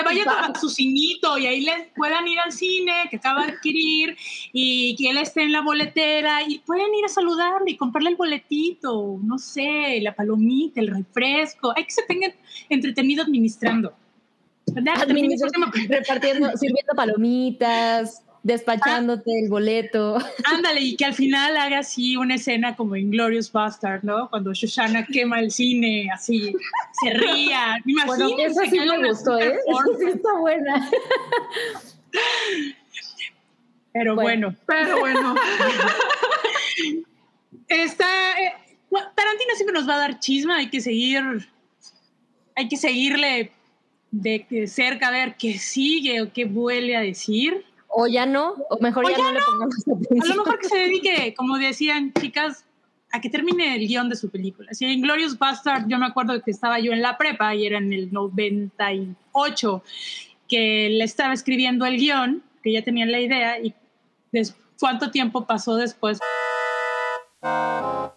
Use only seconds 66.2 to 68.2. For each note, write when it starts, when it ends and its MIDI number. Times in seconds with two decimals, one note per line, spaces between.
66.21 67.16 71
66.21 67.16 75
66.21 67.16 76
66.21 67.16 81
66.21 67.16 83
67.44 67.80 51
67.44 67.80 58
67.44 67.80 63
67.44 67.80 72
67.44 67.80 78
67.80 68.05 41
67.80 68.05 49
67.80 68.05 56
67.80 68.05 60